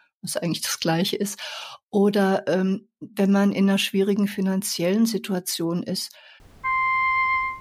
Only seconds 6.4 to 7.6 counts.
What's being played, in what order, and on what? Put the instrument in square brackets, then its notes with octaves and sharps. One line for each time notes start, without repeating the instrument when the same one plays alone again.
[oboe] C6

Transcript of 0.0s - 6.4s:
was eigentlich das Gleiche ist. Oder ähm, wenn man in einer schwierigen finanziellen Situation ist,